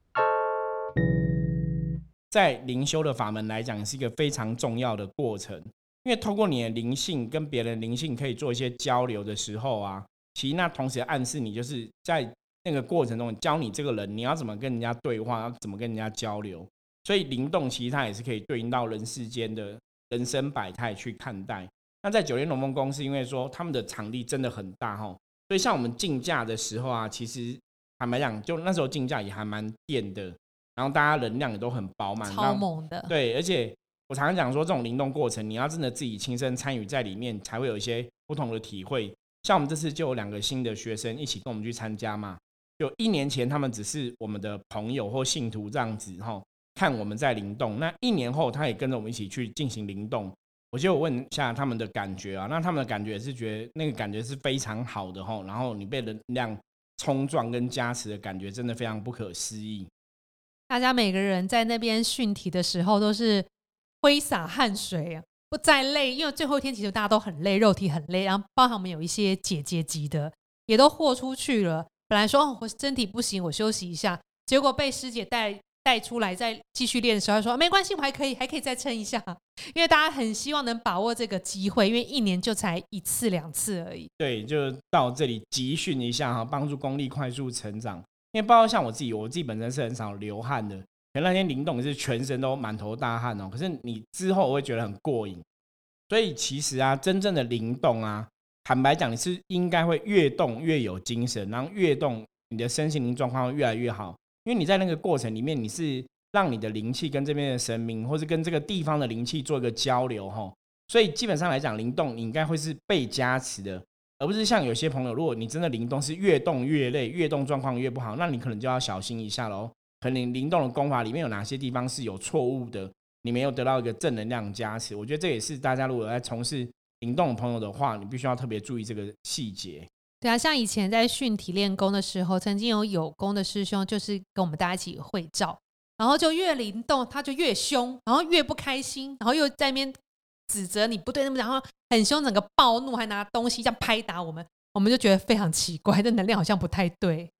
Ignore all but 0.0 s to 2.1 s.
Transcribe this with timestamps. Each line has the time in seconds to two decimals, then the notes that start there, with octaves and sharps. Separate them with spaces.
0.15 A4 C5 D#5 A5 C#6 F6
0.96 B1 C#3 E3 A#6